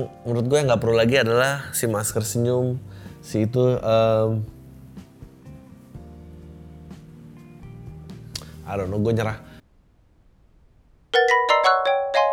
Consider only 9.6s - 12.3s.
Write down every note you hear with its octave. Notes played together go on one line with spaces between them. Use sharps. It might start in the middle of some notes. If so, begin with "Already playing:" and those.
A#4 B4 F#5 A6
B5 A#6 B6
D5 D#5 A#5 C6 E6 C7
C#5 F#5 C#6 E6 F#6
C#5 G5
C#5 D#5 F5 G#5 C6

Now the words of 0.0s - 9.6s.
menurut gue nggak perlu lagi adalah si masker senyum, si itu em, I don't know, gue nyerah.